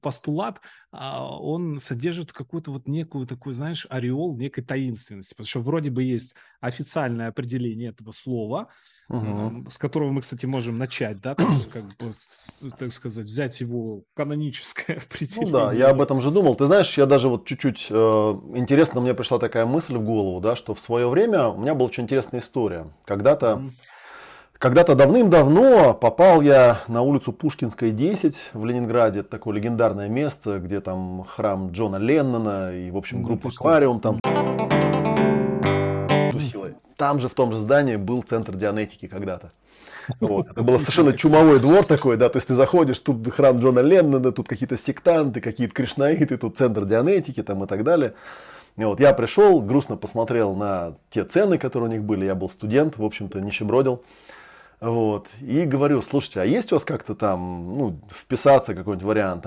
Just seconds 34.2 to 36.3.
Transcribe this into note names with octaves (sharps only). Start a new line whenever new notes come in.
C2 C3 E3 G3 C4
D4
C4
A3
E2 D3 G3 A3
C4
C4
A3
D2 C3 G3
G1 G2 G3
D3 G3 C4